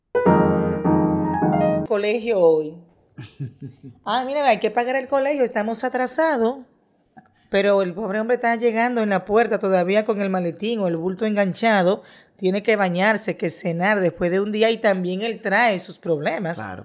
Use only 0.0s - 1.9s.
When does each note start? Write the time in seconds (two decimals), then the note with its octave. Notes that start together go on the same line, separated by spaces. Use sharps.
0.15 B4
0.25 F#1 F2 D#3 G#3 D#4 A#4
0.84 F#1 F2 D#3 G#3 D#4
1.25 A#5
1.34 G#5
1.41 F#1 F2 D#3 G#3 D#4 F#5
1.52 F5
1.60 D#5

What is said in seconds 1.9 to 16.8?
colegio hoy. Ah, mira, hay que pagar el colegio, estamos atrasados. Pero el pobre hombre está llegando en la puerta todavía con el maletín o el bulto enganchado. Tiene que bañarse, que cenar después de un día y también él trae sus problemas. Claro,